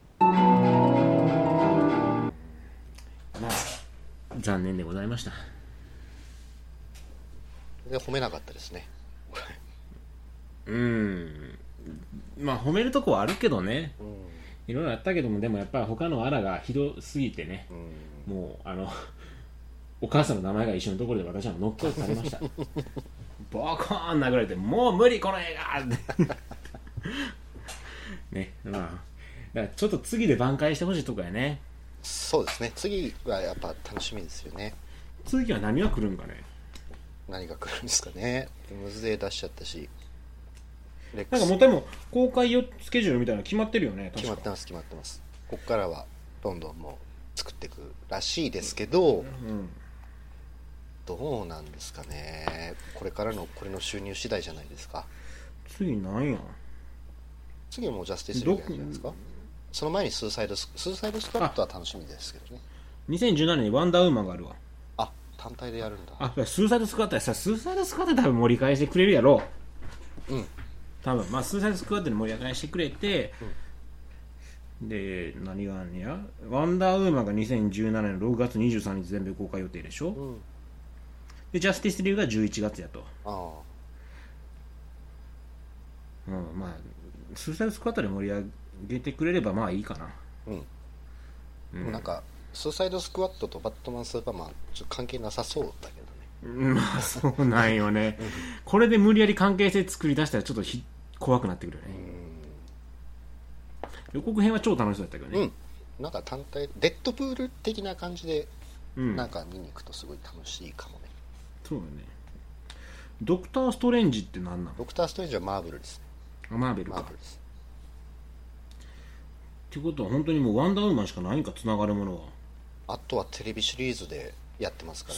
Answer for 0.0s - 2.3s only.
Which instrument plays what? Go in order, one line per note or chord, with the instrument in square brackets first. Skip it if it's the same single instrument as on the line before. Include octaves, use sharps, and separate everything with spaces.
[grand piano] F#3 [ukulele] A5
[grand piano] B3 [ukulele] B5
[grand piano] B2
[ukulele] G#5
[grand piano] E4
[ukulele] A#5
[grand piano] C#4 [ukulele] B5
[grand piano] E3
D#3
E4
[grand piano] E3 [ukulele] A#5
[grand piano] G3 [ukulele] A5
[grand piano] D4
A#2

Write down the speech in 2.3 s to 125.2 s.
まあ残念でございました。で褒めなかったですね。うん。まあ褒めるとこはあるけどね。うんいろいろあったけどもでもやっぱり他のアラがひどすぎてねうん。もうあのお母さんの名前が一緒のところで私はノックアウトされました。ボコーン殴られてもう無理この映画って。ねまあだからちょっと次で挽回してほしいとこやね。そうですね。次はやっぱ楽しみですよね。次は何が来るんかね。何が来るんですかね。ムズデー出しちゃったしなんかもうでも公開よスケジュールみたいなの決まってるよね決まってます決まってます。こっからはどんどんもう作っていくらしいですけど、うんどうなんですかね。これからのこれの収入次第じゃないですか。次なんや？次はもうジャスティスリーグじゃないですか。その前にスーサイドススーサイドスクワットは楽しみですけどね。2017年にワンダーウーマンがあるわ。あ単体でやるんだ。あスーサイドスクワットや。さスーサイドスクワットで多分盛り返してくれるやろ。うん多分まあスーサイドスクワットで盛り返してくれて、で何があんねや？ワンダーウーマンが2017年の6月23日全米公開予定でしょ、うん。でジャスティスリーグが11月やと。あうんまあスーサイドスクワットで盛り上げてくれればまあいいかな。あうん、でもなんかスーサイドスクワットとバットマンスーパーマンちょっと関係なさそうだけどまあそうなんよね。これで無理やり関係性作り出したらちょっとひ怖くなってくるよね、予告編は超楽しそうだったけどね。うん。なんか単体デッドプール的な感じでうん、なんか見に行くとすごい楽しいかもね、そうだね。ドクター・ストレンジって何なの？ドクター・ストレンジはマーブルです。ねあマーベルか。っマーブルです。てことは本当にもうワンダーウーマンしかないんかつながるものは？あとはテレビシリーズでやってますからね。